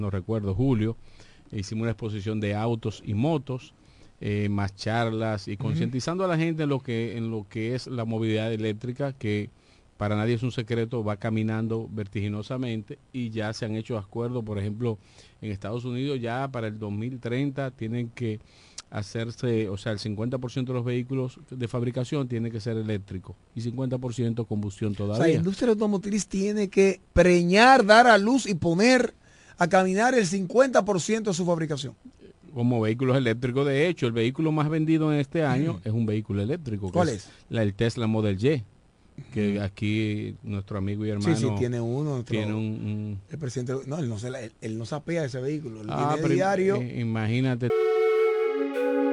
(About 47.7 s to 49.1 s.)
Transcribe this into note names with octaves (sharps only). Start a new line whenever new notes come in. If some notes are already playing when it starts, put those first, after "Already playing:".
Already playing: F#4 A4
G#4
C#4
B4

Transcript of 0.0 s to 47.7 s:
no recuerdo, julio. Hicimos una exposición de autos y motos, eh, más charlas y concientizando a la gente en lo, que, en lo que es la movilidad eléctrica, que para nadie es un secreto, va caminando vertiginosamente y ya se han hecho acuerdos, por ejemplo, en Estados Unidos ya para el 2030 tienen que hacerse, o sea, el 50% de los vehículos de fabricación tiene que ser eléctrico y 50% combustión todavía. O sea, la industria automotriz tiene que preñar, dar a luz y poner a caminar el 50% de su fabricación. Como vehículos eléctricos, de hecho, el vehículo más vendido en este año es un vehículo eléctrico. ¿Cuál es? La, el Tesla Model Y que aquí nuestro amigo y hermano sí, sí, tiene uno tiene un, el presidente no él no se él, no sapea ese vehículo ah, diario imagínate